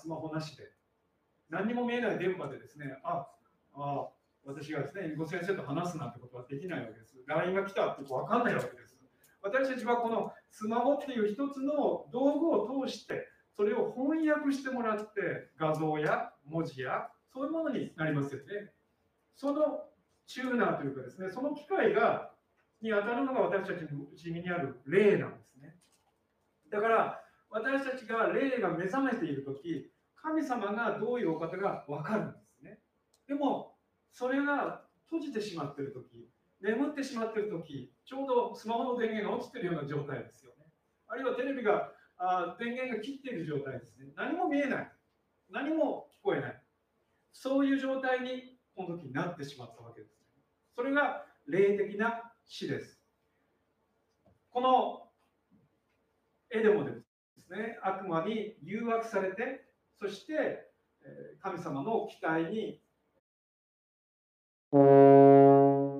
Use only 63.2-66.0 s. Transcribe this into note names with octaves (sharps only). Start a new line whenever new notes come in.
C#3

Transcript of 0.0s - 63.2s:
スマホなしで。何にも見えない電波でですね、あ、あ私がですね、ご先生と話すなんてことはできないわけです。LINE が来たって分かんないわけです。私たちはこのスマホっていう一つの道具を通して、それを翻訳してもらって、画像や文字や、そういうものになりますよね。そのチューナーというかですね、その機械がに当たるのが私たちの内身にある霊なんですね。だから私たちが霊が目覚めているとき、神様がどういうお方が分かるんですね。でも、それが閉じてしまっているとき、眠ってしまっているとき、ちょうどスマホの電源が落ちているような状態ですよね。あるいはテレビがあ電源が切っている状態ですね。何も見えない。何も聞こえない。そういう状態にこの時になってしまったわけです。それが霊的な死です。この絵でもですね、悪魔に誘惑されて、そして神様の期待に